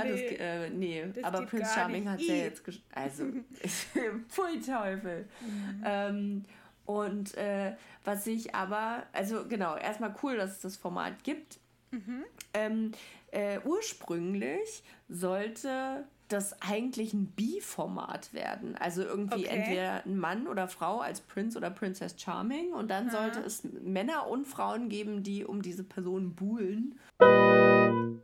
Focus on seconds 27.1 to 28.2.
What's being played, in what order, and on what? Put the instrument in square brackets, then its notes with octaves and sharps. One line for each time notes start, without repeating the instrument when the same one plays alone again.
[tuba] A#2 [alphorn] G3 [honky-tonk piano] B4 [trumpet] D#5